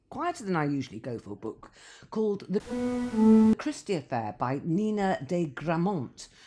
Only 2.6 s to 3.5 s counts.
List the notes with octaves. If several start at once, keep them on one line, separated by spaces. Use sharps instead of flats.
B3
A3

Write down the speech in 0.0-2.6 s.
quieter than I usually go for book, called The